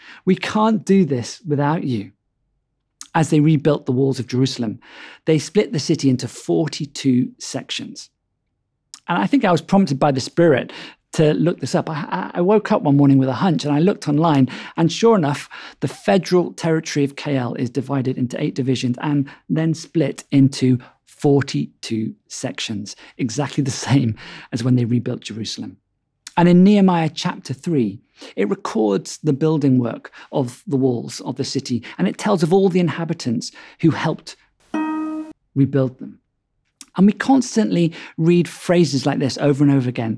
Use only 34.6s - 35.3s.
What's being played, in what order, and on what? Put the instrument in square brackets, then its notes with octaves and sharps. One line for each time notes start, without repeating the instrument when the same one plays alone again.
[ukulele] D#4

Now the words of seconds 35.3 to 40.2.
rebuild them. And we constantly read phrases like this over and over again.